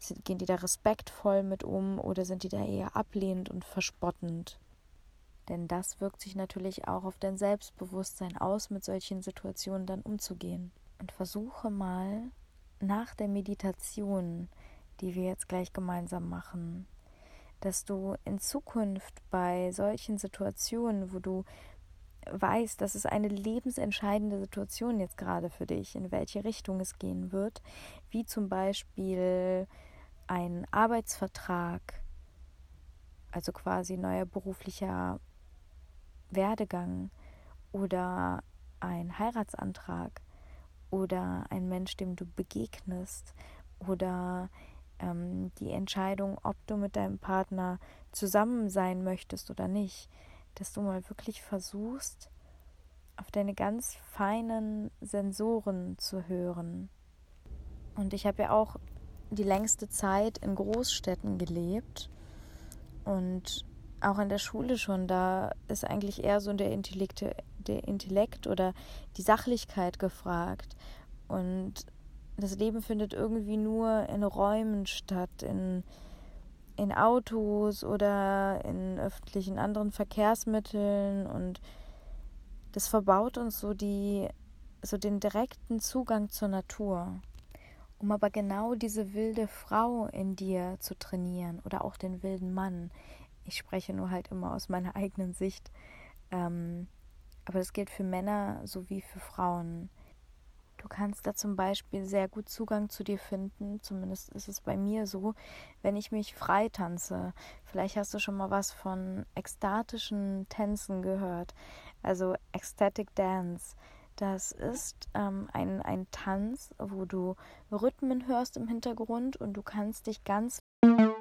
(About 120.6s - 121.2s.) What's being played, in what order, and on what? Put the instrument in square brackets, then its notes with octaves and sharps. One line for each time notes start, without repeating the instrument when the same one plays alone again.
[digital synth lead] A#3
A3